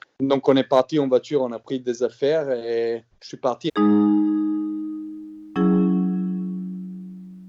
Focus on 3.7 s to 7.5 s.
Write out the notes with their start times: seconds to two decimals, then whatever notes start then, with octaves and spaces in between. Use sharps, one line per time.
3.76 G#3 D#4 G#4
5.56 F#3 C#4 E4 G#4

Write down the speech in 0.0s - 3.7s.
Donc on est parti en voiture, on a pris des affaires et je suis parti